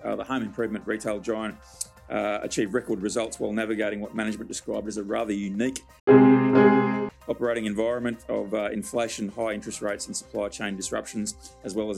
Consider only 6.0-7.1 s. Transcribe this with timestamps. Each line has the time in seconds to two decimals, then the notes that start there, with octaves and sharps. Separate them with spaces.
6.07 C3 G#3 C4 G#4
6.53 C3 G#3 C4 G#4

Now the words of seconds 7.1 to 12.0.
operating environment of uh, inflation, high interest rates, and supply chain disruptions, as well as